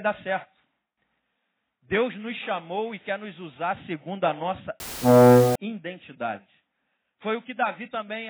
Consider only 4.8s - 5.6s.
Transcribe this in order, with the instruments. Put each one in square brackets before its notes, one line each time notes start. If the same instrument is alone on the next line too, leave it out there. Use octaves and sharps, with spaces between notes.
[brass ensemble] B2